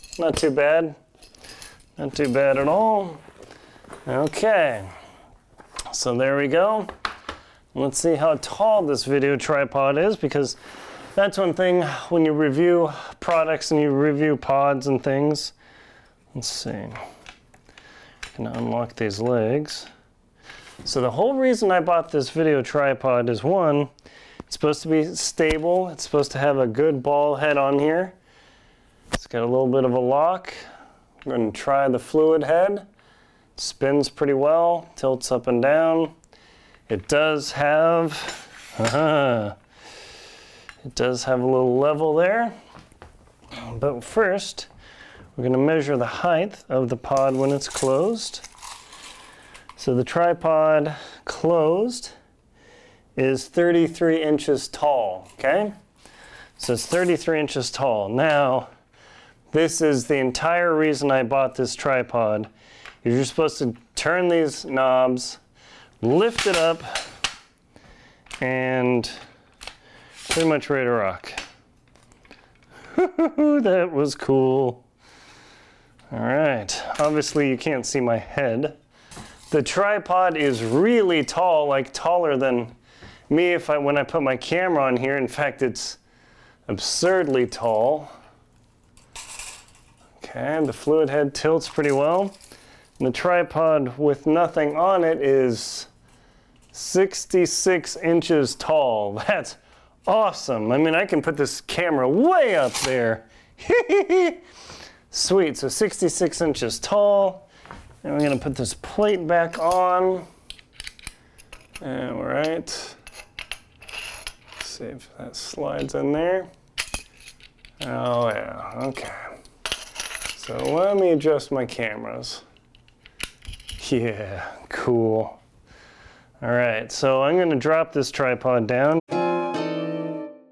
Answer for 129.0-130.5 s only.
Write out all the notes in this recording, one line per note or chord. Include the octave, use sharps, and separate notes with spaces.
F3 C4 F4 D5 G#5
E3 D#4 A4 D5 D#5 F#5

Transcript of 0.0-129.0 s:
Not too bad. Not too bad at all. Okay. So there we go. Let's see how tall this video tripod is because that's one thing when you review products and you review pods and things. Let's see. Gonna unlock these legs. So the whole reason I bought this video tripod is one, it's supposed to be stable. It's supposed to have a good ball head on here. Got a little bit of a lock. I'm going to try the fluid head. Spins pretty well, tilts up and down. It does have, uh -huh, it does have a little level there. But first, we're going to measure the height of the pod when it's closed. So the tripod closed is 33 inches tall, okay? So it's 33 inches tall. Now, this is the entire reason I bought this tripod. You're supposed to turn these knobs, lift it up, and pretty much ready to rock. that was cool. All right, obviously you can't see my head. The tripod is really tall, like taller than me if I when I put my camera on here. In fact, it's absurdly tall. Okay, the fluid head tilts pretty well. And the tripod with nothing on it is 66 inches tall. That's awesome. I mean, I can put this camera way up there. Sweet, so 66 inches tall. And we're gonna put this plate back on. All right. See if that slides in there. Oh yeah, okay. So let me adjust my cameras. Yeah, cool. All right, so I'm gonna drop this tripod down.